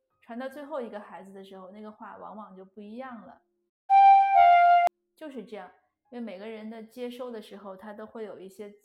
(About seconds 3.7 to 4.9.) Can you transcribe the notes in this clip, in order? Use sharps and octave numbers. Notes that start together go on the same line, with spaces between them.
G5
F5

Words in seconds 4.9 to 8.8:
就是这样，因为每个人的接收的时候，他都会有一些